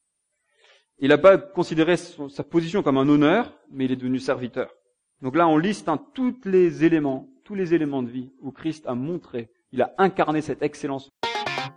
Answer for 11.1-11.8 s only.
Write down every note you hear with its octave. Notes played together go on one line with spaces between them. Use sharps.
A#3 A#4
G#4
C#3 F4
C4